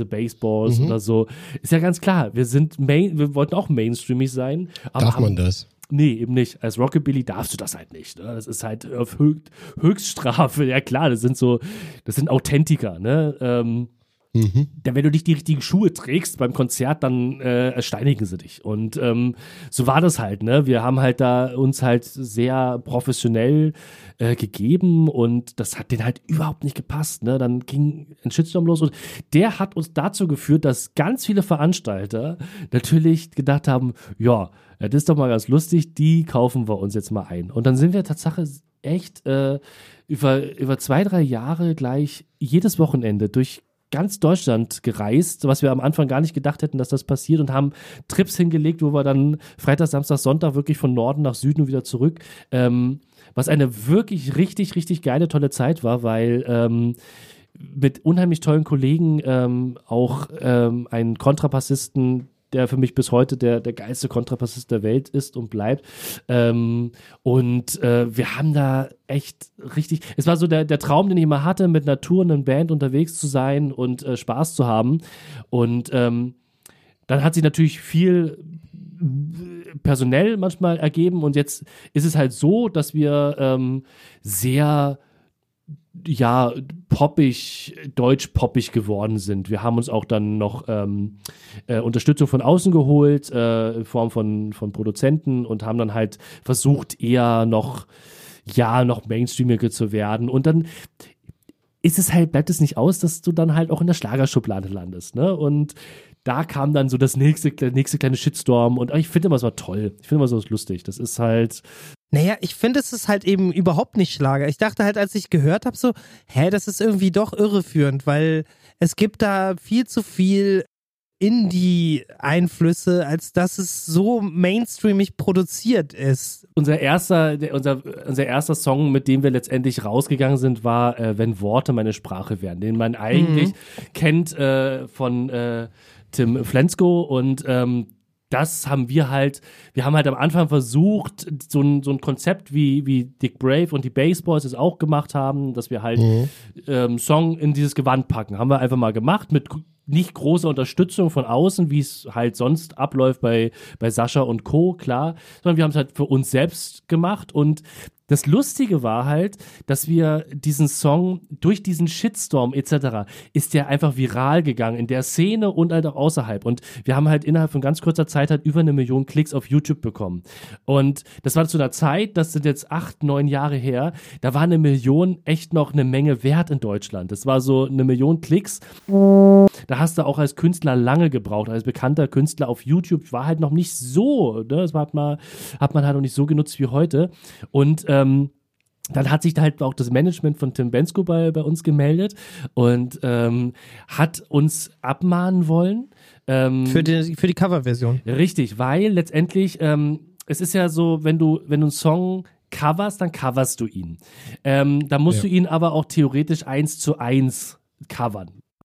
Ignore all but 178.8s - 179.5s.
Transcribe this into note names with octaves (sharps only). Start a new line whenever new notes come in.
G3